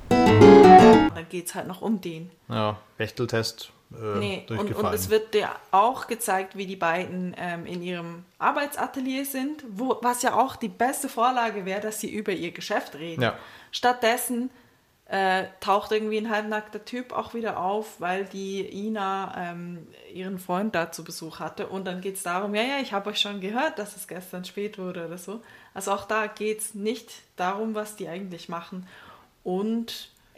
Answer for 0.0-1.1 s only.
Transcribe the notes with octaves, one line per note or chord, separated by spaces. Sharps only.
B3 E4
G#2 A3
G3 C#4 F4 G#4
F#3 G#3 B3 D4 F#4
F3 A#3 A4 A#4 C#5 D#5
C#4 D#4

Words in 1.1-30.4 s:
Ja. Dann geht es halt noch um den. Ja, Bechteltest. Äh, nee, und, und, es wird dir auch gezeigt, wie die beiden ähm, in ihrem Arbeitsatelier sind, wo, was ja auch die beste Vorlage wäre, dass sie über ihr Geschäft reden. Ja. Stattdessen äh, taucht irgendwie ein halbnackter Typ auch wieder auf, weil die Ina ähm, ihren Freund da zu Besuch hatte. Und dann geht es darum, ja, ja, ich habe euch schon gehört, dass es gestern spät wurde oder so. Also auch da geht es nicht darum, was die eigentlich machen. Und